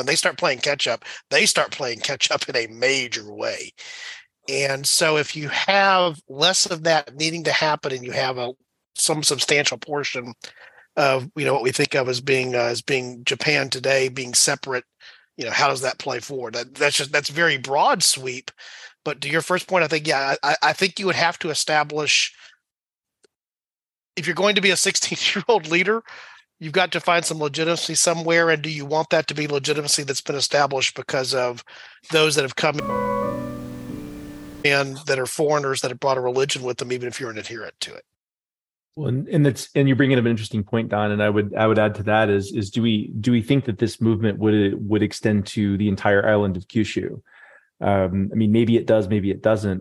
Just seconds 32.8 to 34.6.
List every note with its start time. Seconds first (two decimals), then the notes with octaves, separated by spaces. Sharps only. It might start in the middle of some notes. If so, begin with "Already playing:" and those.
Already playing: C#2 B2 G#3 C#5 D5 C#6 D6
32.89 B4 B5
33.05 C#5 C#6
33.22 B2 F#3 B3 D4 D5 D6
33.88 D2 C#3 F#3 A3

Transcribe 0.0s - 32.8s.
when they start playing catch up they start playing catch up in a major way. And so if you have less of that needing to happen and you have a some substantial portion of you know what we think of as being uh, as being Japan today being separate you know how does that play forward? That, that's just that's very broad sweep. But to your first point i think yeah i, I think you would have to establish if you're going to be a 16 year old leader you've got to find some legitimacy somewhere. And do you want that to be legitimacy that's been established because of those that have come